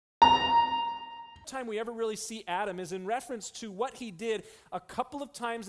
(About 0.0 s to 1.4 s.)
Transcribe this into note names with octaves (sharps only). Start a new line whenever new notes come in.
A#5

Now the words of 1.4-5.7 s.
time we ever really see Adam is in reference to what he did a couple of times